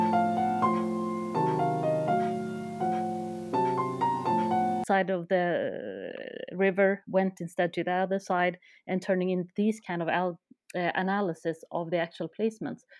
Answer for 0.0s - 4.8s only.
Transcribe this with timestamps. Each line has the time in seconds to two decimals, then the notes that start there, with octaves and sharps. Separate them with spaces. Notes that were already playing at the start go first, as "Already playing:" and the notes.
Already playing: A2 F3 A5
0.13 F5
0.37 F#5
0.62 A2 F3 C6
1.35 C3 D#3 F#3 A5
1.59 F5
1.83 D#5
2.07 A2 F#3 F5
2.80 A2 F3 F#5
3.53 C3 F#3 A5
3.78 C6
4.01 A#5
4.26 A2 F3 A5
4.51 F#5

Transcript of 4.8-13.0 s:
side of the river went instead to the other side and turning in these kind of al- uh, analysis of the actual placements